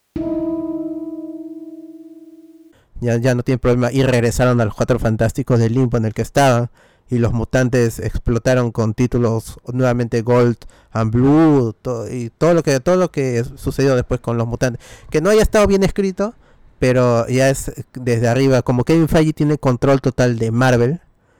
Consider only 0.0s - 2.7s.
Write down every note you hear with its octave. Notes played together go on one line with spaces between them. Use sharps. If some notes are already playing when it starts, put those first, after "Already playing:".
D#4 E4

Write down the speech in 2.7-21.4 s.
ya, ya no tienen problema. Y regresaron a los cuatro fantásticos del limbo en el que estaban. Y los mutantes explotaron con títulos nuevamente Gold and Blue y todo lo que todo lo que sucedió después con los mutantes. Que no haya estado bien escrito pero ya es desde arriba. Como Kevin Feige tiene control total de Marvel